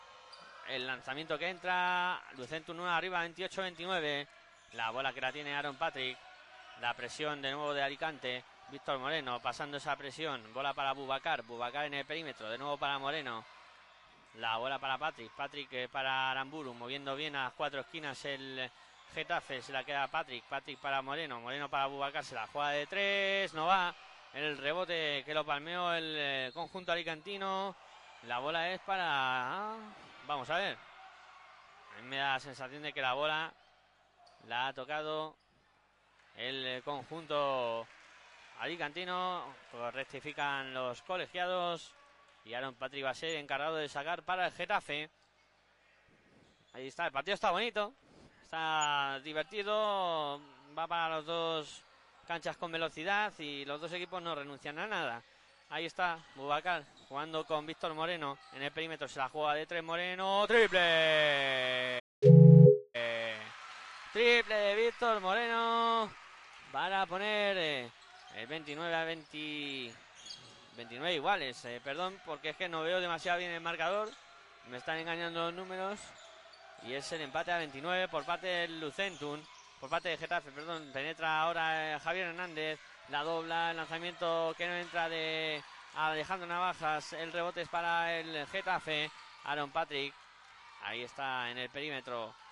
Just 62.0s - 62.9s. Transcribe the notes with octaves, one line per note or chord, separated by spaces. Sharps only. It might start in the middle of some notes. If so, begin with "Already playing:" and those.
C#3 E3